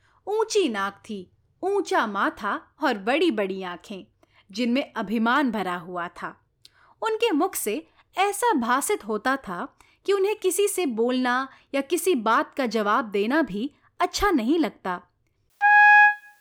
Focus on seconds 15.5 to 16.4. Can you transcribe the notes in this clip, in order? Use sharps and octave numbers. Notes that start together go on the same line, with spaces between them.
G#5